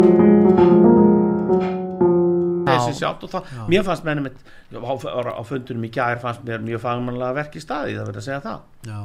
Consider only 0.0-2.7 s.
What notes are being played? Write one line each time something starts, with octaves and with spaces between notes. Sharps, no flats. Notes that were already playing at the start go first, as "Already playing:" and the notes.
Already playing: F3 F#3 G#3
G#3
F#3
F3
G#3
A#3
G#3
F#3
F3